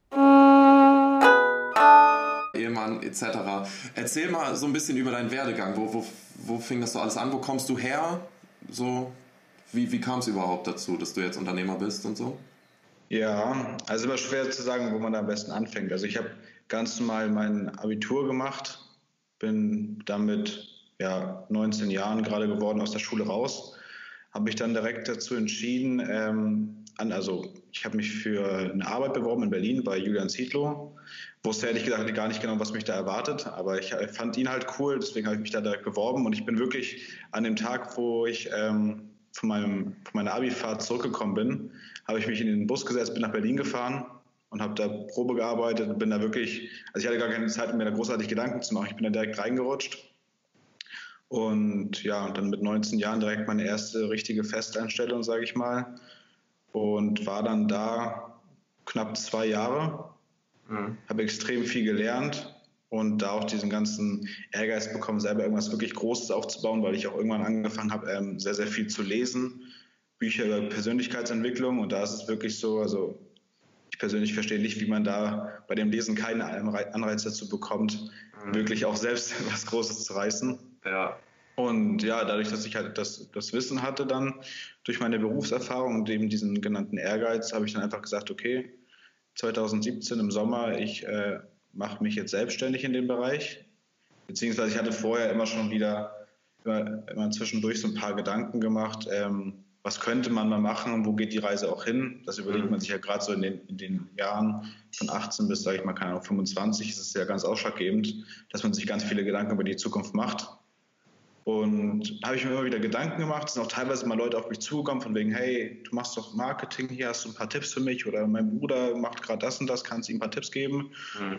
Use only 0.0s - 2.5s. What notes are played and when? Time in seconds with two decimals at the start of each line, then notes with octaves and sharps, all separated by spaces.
0.16 C#4
1.21 B2 G#4 B4
1.76 A3 D4 D#6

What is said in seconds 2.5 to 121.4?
Ehemann etc. Erzähl mal so ein bisschen über deinen Werdegang. Wo, wo, wo fing das so alles an? Wo kommst du her? So, wie, wie kam es überhaupt dazu, dass du jetzt Unternehmer bist und so? Ja, also immer schwer zu sagen, wo man da am besten anfängt. Also ich habe ganz normal mein Abitur gemacht, bin damit ja 19 Jahren gerade geworden aus der Schule raus, habe mich dann direkt dazu entschieden, ähm, an, also ich habe mich für eine Arbeit beworben in Berlin bei Julian Zietlow. Wusste ehrlich gesagt gar nicht genau, was mich da erwartet, aber ich fand ihn halt cool, deswegen habe ich mich da direkt beworben und ich bin wirklich an dem Tag, wo ich ähm, von, meinem, von meiner Abifahrt zurückgekommen bin, habe ich mich in den Bus gesetzt, bin nach Berlin gefahren und habe da Probe gearbeitet bin da wirklich, also ich hatte gar keine Zeit, mir da großartig Gedanken zu machen. Ich bin da direkt reingerutscht und ja, und dann mit 19 Jahren direkt meine erste richtige Festeinstellung, sage ich mal. Und war dann da knapp zwei Jahre, mhm. habe extrem viel gelernt, und da auch diesen ganzen Ehrgeiz bekommen, selber irgendwas wirklich Großes aufzubauen, weil ich auch irgendwann angefangen habe, ähm, sehr, sehr viel zu lesen, Bücher über Persönlichkeitsentwicklung und da ist es wirklich so, also ich persönlich verstehe nicht, wie man da bei dem Lesen keinen Anreiz dazu bekommt, mhm. wirklich auch selbst was Großes zu reißen. Ja. Und ja, dadurch, dass ich halt das, das Wissen hatte dann, durch meine Berufserfahrung und eben diesen genannten Ehrgeiz, habe ich dann einfach gesagt, okay, 2017 im Sommer, ich äh, mache mich jetzt selbstständig in dem Bereich. Beziehungsweise ich hatte vorher immer schon wieder immer, immer zwischendurch so ein paar Gedanken gemacht, ähm, was könnte man mal machen, wo geht die Reise auch hin? Das überlegt mhm. man sich ja gerade so in den, in den Jahren von 18 bis, sage ich mal, keine Ahnung, 25 ist es ja ganz ausschlaggebend, dass man sich ganz viele Gedanken über die Zukunft macht. Und habe ich mir immer wieder Gedanken gemacht, es sind auch teilweise mal Leute auf mich zugekommen, von wegen, hey, du machst doch Marketing, hier hast du ein paar Tipps für mich oder mein Bruder macht gerade das und das, kannst du ihm ein paar Tipps geben? Mhm.